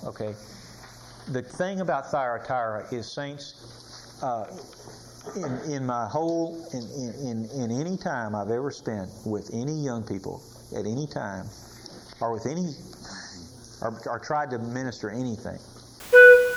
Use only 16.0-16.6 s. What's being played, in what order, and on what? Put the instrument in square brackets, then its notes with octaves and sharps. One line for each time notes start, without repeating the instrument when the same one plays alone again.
[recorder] B4